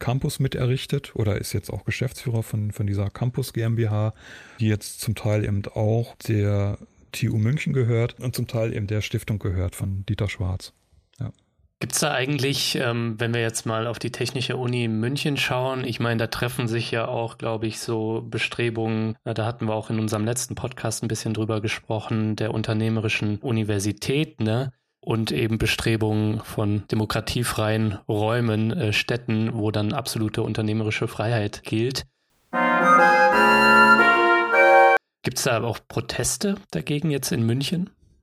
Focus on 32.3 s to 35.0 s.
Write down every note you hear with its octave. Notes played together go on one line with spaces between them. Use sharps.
F3 F#3 B3 D#4 F4
F3 G3 C4 A#4 C5 D#6
C5 G#5
C#2 A3 A5 B5 F6
F4 A#4
A#4 C#5 D#5 G5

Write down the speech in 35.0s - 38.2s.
Gibt es da auch Proteste dagegen jetzt in München?